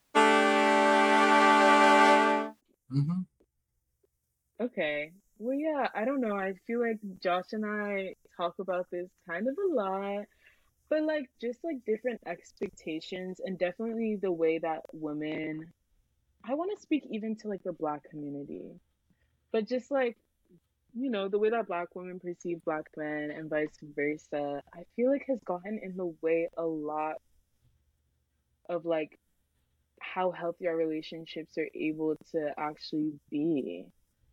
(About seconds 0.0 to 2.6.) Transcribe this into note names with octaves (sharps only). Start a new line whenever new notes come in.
A3 D4 G4